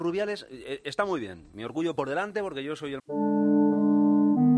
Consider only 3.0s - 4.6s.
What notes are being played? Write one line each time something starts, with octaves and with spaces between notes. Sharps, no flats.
D3 G#3 D4
D3 G#3 D4
D#3 B3